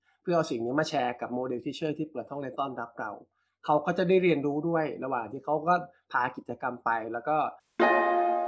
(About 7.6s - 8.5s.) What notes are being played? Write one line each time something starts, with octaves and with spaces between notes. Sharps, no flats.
F4 D#5 G#5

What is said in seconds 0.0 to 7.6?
เพื่อเอาสิ่งนี้มาแชร์กับ model teacher ที่เปิดห้องเรียนต้อนรับเรา เขาก็จะได้เรียนรู้ด้วยระหว่างที่เขาก็พากิจกรรมไป แล้วก็